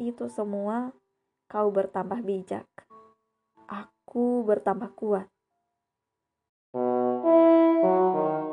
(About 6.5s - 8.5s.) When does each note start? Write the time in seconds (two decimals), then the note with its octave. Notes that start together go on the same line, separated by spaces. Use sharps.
6.75 B2
7.24 E4
7.83 F#3
8.14 D#3